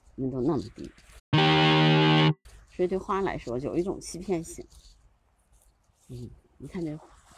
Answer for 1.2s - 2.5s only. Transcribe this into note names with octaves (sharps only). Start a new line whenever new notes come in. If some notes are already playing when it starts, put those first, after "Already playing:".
D#3 G4